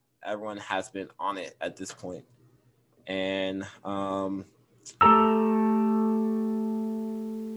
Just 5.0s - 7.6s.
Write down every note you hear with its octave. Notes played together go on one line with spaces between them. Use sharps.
A3 G4 A4 A#5 E6